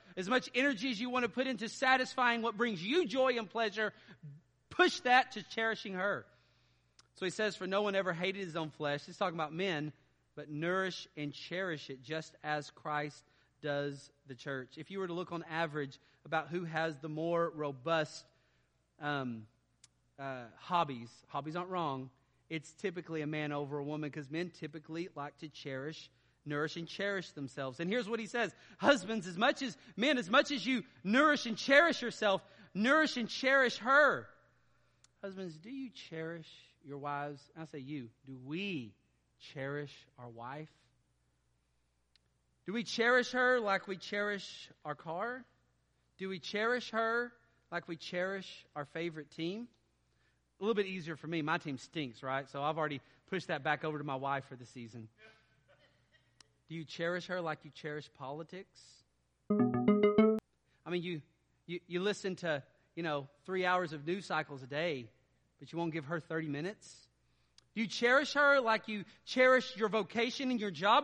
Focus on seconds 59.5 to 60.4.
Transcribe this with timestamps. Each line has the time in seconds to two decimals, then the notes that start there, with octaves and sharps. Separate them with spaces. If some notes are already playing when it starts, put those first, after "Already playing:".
Already playing: G#3
59.59 B2
59.74 B2
59.88 G#3
60.03 G#3
60.18 A3